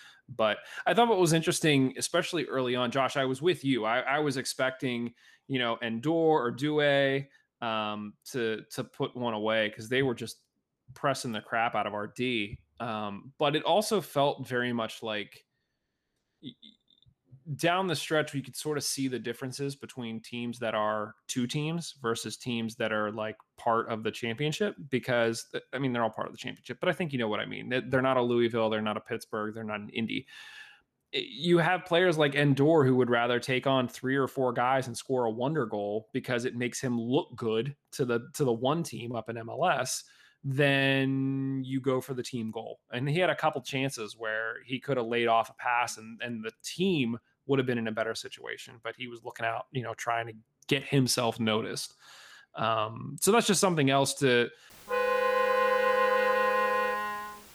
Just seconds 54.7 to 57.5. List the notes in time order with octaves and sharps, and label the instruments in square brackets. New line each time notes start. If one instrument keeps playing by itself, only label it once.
[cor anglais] G#3 [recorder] B4 [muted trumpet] C5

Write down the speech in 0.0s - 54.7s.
But I thought what was interesting, especially early on, Josh, I was with you. I, I was expecting, you know, Endor or Due um, to to put one away because they were just pressing the crap out of our D. Um, but it also felt very much like down the stretch, we could sort of see the differences between teams that are two teams versus teams that are like part of the championship. Because I mean, they're all part of the championship, but I think you know what I mean. They're not a Louisville, they're not a Pittsburgh, they're not an Indy. You have players like Endor who would rather take on three or four guys and score a wonder goal because it makes him look good to the to the one team up in MLS then you go for the team goal. And he had a couple chances where he could have laid off a pass and, and the team would have been in a better situation, but he was looking out, you know, trying to get himself noticed. Um, so that's just something else to